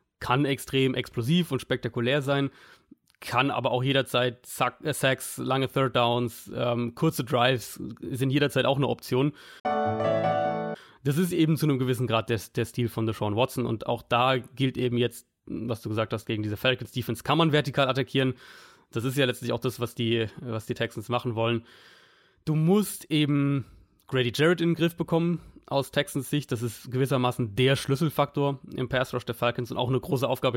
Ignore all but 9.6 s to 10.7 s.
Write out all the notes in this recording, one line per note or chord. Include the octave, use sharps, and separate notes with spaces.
A3 D5 F#5
A2
D5
E3 C#5 E5
E3 D5 F#5
A3